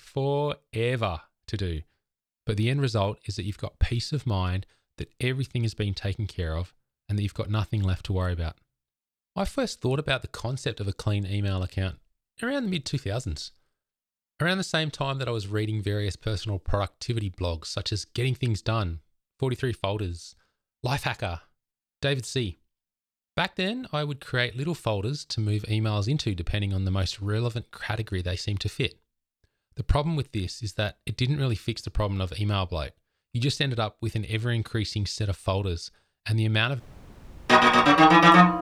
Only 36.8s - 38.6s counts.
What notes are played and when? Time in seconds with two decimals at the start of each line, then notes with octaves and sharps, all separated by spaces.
37.50 A#2
37.62 A#2
37.73 A#2
37.86 C#3
37.98 D#3
38.10 E3
38.22 E3
38.34 F3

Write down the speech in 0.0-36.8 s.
forever to do, but the end result is that you've got peace of mind that everything has been taken care of and that you've got nothing left to worry about. I first thought about the concept of a clean email account around the mid 2000s, around the same time that I was reading various personal productivity blogs such as Getting Things Done, 43 Folders, Lifehacker, David Seah Back then, I would create little folders to move emails into depending on the most relevant category they seemed to fit. The problem with this is that it didn't really fix the problem of email bloat. You just ended up with an ever increasing set of folders, and the amount of